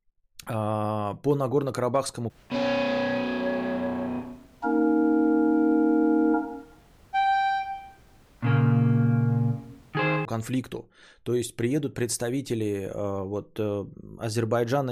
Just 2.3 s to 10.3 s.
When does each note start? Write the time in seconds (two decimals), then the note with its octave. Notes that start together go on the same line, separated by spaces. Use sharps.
2.52 B2 C#4 C#5
4.63 A#3 C#4 D#4 A#4
7.14 G5
8.42 A#2 C#3 A#3
9.95 D#3 G#4 C5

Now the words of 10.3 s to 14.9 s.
конфликту. То есть приедут представители а, вот э, Азербайджана